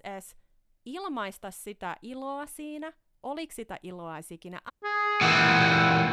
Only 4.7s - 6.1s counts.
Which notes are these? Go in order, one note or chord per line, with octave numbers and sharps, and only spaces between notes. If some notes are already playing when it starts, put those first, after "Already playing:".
G#4
A#2 E3 F#5